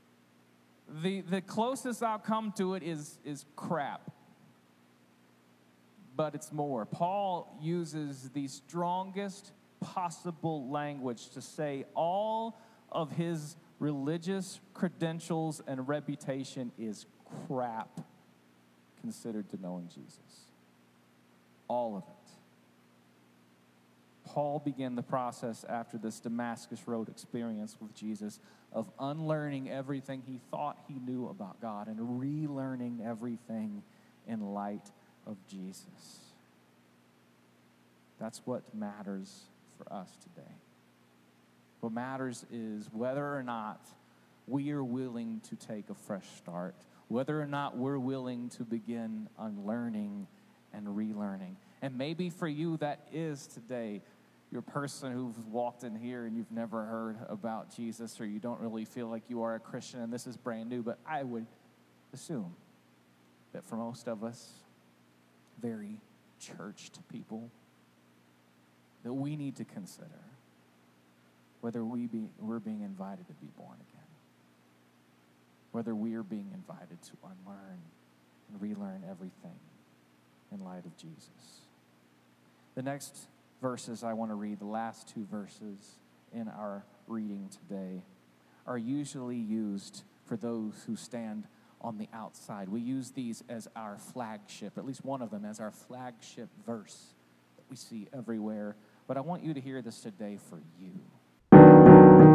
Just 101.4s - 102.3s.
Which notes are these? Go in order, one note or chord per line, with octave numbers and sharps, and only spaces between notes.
D#3 F#3 B3 D4
D#3 F#3 B3 D4
D#3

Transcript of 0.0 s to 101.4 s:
The, the closest I'll come to it is, is crap, but it's more. Paul uses the strongest possible language to say all of his religious credentials and reputation is crap considered to knowing Jesus all of it. Paul began the process after this Damascus Road experience with Jesus of unlearning everything he thought he knew about God and relearning everything in light of Jesus. That's what matters for us today. What matters is whether or not we are willing to take a fresh start, whether or not we're willing to begin unlearning and relearning. And maybe for you, that is today. You're a person who's walked in here and you've never heard about Jesus, or you don't really feel like you are a Christian and this is brand new. But I would assume that for most of us, very churched people, that we need to consider whether we be, we're being invited to be born again, whether we are being invited to unlearn and relearn everything in light of Jesus. The next verses I want to read, the last two verses in our reading today, are usually used for those who stand on the outside. We use these as our flagship, at least one of them as our flagship verse that we see everywhere. But I want you to hear this today for you,